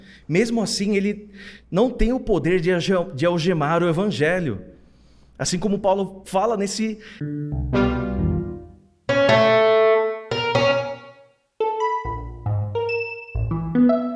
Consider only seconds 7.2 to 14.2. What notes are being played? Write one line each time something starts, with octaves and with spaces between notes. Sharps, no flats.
D3
C2
B2 G3 F4
G#1 E2 D#3
C#4
A3
A#4
C#4
A4
B5
A#1
G#2
A#4
E7
A1
E3
B3
E5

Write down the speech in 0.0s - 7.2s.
mesmo assim ele não tem o poder de, de algemar o evangelho. Assim como Paulo fala nesse,